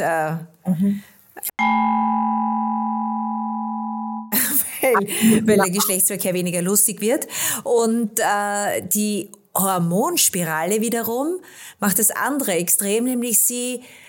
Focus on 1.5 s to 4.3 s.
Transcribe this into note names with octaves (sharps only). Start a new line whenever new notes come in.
A3 G5 G#5 B5